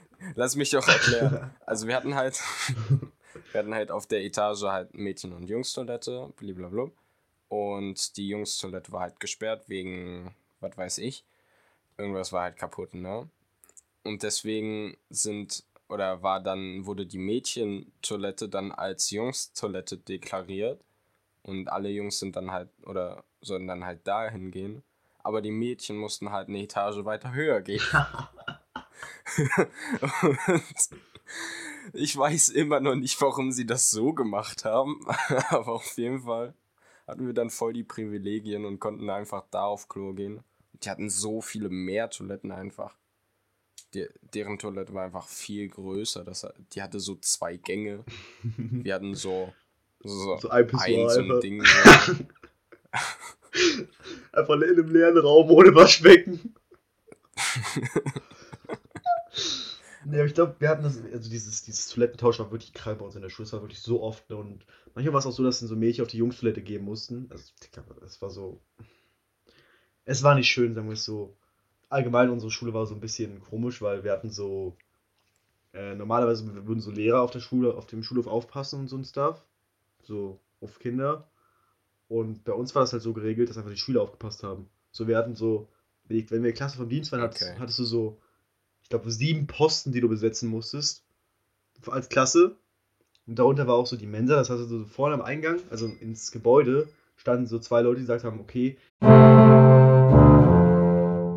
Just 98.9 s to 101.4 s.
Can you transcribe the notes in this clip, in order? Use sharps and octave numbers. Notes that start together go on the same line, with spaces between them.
C3 A3
C3
D2 B2
F2